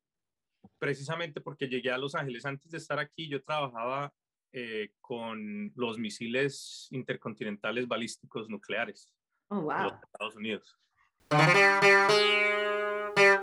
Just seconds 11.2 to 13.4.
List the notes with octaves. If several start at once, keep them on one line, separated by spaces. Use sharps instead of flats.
D3
D#3
F3
G3
G3
G#3
G3